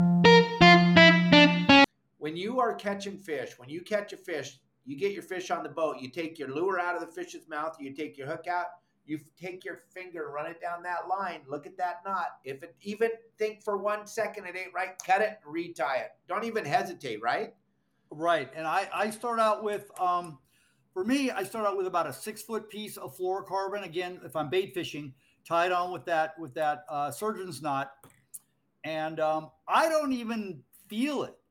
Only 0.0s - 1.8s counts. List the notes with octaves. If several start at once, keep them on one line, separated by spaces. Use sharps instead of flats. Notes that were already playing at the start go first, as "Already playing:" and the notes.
Already playing: F3
A#4
F3 F4
E4
D4
C#4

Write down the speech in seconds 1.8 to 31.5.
when you are catching fish, when you catch a fish, you get your fish on the boat, you take your lure out of the fish's mouth, you take your hook out, you take your finger, run it down that line, look at that knot. If it even think for one second it ain't right, cut it and retie it. Don't even hesitate, right? Right. And I, I start out with um for me, I start out with about a six foot piece of fluorocarbon. Again, if I'm bait fishing, tied on with that with that uh, surgeon's knot, and um, I don't even feel it.